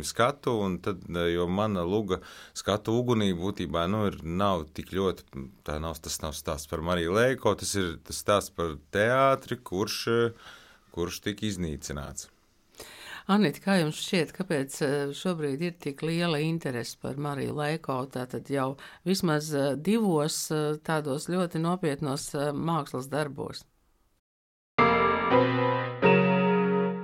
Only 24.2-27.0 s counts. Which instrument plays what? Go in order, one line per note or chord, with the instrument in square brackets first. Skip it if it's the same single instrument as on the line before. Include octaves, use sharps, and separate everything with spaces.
[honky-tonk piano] F1 A#3 D6 E6 C7
B2 C4 B4
C#3 F#3 A#4 E7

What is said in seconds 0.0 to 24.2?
skatu, un tad, jo mana luga skatu ugunī būtībā nu, ir, nav tik ļoti, nav, tas nav stāsts par Mariju Leiko, tas ir tas stāsts par teātri, kurš, kurš tika iznīcināts. Anita, kā jums šķiet, kāpēc eh, šobrīd ir tik liela interese par Mariju Leiko? Tātad jau vismaz eh, divos eh, tādos ļoti nopietnos mākslas darbos.